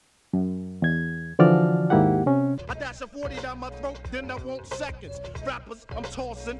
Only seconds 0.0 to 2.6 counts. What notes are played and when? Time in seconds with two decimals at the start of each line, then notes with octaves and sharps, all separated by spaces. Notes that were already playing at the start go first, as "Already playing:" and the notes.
0.33 F#2
0.82 E2 G#6
1.39 D3 E3 F3 F#4 D5 F6
1.90 D#2 G#2 A#3 E4 G4 F#5
2.26 C3 C#4